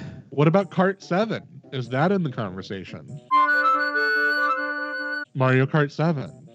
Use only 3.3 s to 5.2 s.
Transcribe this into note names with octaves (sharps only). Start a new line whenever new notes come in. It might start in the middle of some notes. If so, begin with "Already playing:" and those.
D4 C6
C5 F#6
E6
D4
F#6
A4 F#6
D4
C5
D6
E6
D4 F#6
C5
D4